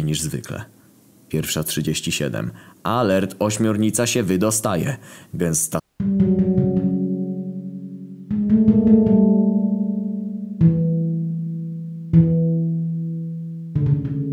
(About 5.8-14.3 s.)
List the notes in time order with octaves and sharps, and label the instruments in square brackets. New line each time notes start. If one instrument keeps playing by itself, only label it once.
[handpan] G3
F#3
F#3
C#3
F#3
G#3
A3
G#3 A#3
A3
G3
E3
E3
D3
C#3
C#3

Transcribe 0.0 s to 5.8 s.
niż zwykle. Pierwsza trzydzieści siedem. Alert! Ośmiornica się wydostaje. Gęsta